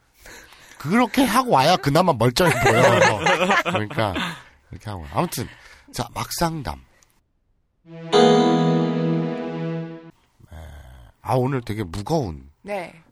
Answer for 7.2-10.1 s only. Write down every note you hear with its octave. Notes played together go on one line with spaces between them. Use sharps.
E3
G#3 A#3 B3